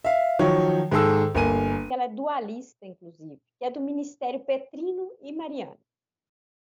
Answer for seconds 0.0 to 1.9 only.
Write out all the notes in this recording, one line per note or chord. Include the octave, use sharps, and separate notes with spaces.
E5 F5
D#3 F3 F#3 C#5
G#2 D#3 G#4 A4 E6
G1 A#3 G#5 D#7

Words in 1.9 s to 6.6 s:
ela é dualista, inclusive, que é do ministério petrino e mariano.